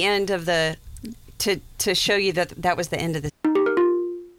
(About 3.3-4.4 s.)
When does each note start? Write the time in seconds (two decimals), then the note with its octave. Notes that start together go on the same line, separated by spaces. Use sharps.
3.45 D#4
3.55 G4
3.66 A#4
3.77 F4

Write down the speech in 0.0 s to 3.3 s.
end of the to to show you that that was the end of the